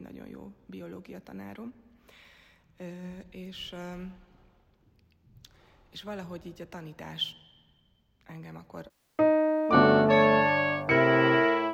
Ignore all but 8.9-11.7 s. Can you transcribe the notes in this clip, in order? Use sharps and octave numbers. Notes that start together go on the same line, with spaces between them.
D#4
G1 A3 C#4 D4 F#4 A4 D6
D4 C#5 A5
A2 C3 E4 A#4 C#7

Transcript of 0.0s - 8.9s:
nagyon jó biológia tanárom, és, és valahogy így a tanítás engem akkor,